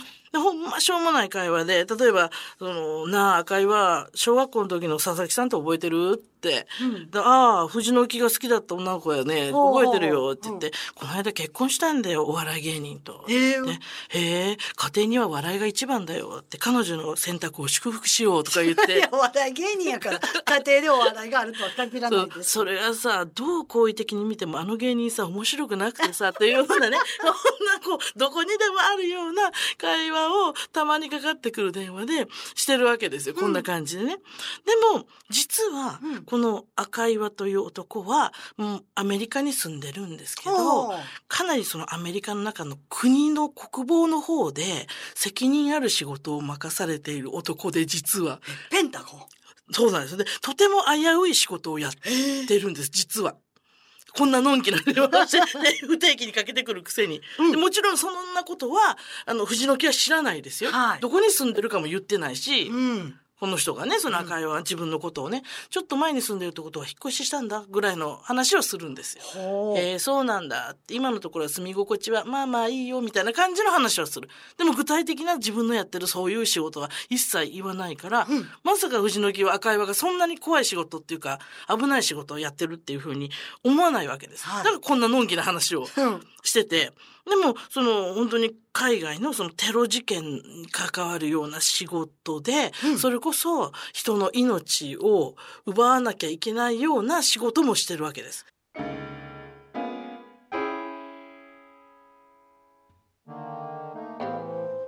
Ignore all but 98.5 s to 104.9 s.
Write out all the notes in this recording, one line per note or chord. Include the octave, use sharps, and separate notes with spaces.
C#2 D3 A#3 D#4 C#7
G#3 A#3 B3 C#4 F4 G#4
C#4 E4 G#4 G5
D3 D#3 A#3
A3 A#3 D#4
A2 E3 B3 C4 G4 F5
C5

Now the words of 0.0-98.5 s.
でほんましょうもない会話で、例えば、その、なあ、赤いは、小学校の時の佐々木さんって覚えてるって。でああ、藤の木が好きだった女の子やね。覚えてるよって言って、この間結婚したんだよ、お笑い芸人と。へえねへえ、家庭には笑いが一番だよって、彼女の選択を祝福しようとか言っ いてや、。お笑い芸人やから、家庭でお笑いがあるとは限らそうないです。それがさ、どう好意的に見てもあの芸人さ、面白くなくてさ、っていうようなね、 そんなこう、どこにでもあるような会話をたまにかかってくる電話でしてるわけですよ。こんな感じでね。でも、実は、この赤岩という男は、もうアメリカに住んでるんですけどかなりそのアメリカの中の国の国防の方で責任ある仕事を任されている男で実は。ペンタゴン。そうなんです。で、とても危うい仕事をやってるんです、実は。こんなのんきな電話をして、で不定期にかけてくるくせに。でもちろんそんなことは、あの、藤の木は知らないですよ。はいどこに住んでるかも言ってないし、うん。この人がね、その赤いは自分のことをね、ちょっと前に住んでるってことは引っ越ししたんだ、ぐらいの話をするんですよ。えーそうなんだって。今のところは住み心地は、まあまあいいよ、みたいな感じの話をする。でも具体的な自分のやってるそういう仕事は一切言わないから、まさか藤の木は赤岩がそんなに怖い仕事っていうか、危ない仕事をやってるっていうふうに思わないわけです。はいだからこんなのんきな話をうんしてて、でも、その、本当に海外のそのテロ事件に関わるような仕事で、それこそ人の命を奪わなきゃいけないような仕事もしてるわけです。